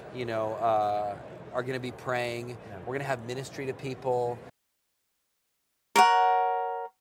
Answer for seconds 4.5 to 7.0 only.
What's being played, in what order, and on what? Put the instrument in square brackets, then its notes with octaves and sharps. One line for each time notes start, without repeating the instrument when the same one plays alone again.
[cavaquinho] A#4 C#5 F#5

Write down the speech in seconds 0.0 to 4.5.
you know, uh, are going to be praying. Yeah. We're going to have ministry to people.